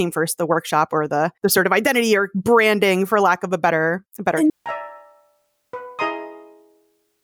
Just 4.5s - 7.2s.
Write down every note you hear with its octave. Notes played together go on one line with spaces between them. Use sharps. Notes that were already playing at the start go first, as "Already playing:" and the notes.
D5 E5 G#5 A#5
B4
E4 G#4 D#5 A#5 C6 D#6